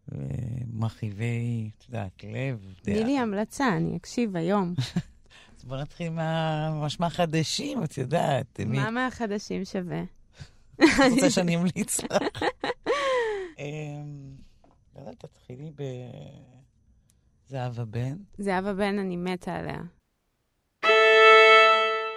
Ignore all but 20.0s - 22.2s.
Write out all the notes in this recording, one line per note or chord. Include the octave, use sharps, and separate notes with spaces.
A4 E5